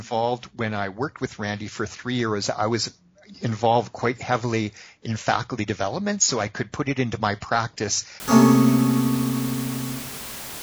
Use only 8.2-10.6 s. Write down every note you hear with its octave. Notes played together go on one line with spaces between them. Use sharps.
C3 A3 A#3 C#4 G#4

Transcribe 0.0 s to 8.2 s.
involved when I worked with Randy for three years. I was involved quite heavily in faculty development, so I could put it into my practice